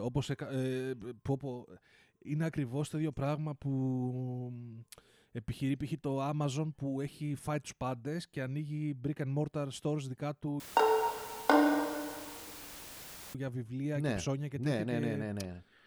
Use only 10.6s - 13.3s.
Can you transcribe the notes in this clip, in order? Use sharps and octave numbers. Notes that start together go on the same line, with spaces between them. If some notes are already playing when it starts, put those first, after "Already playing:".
A4 A#5
D4 D#4 A#4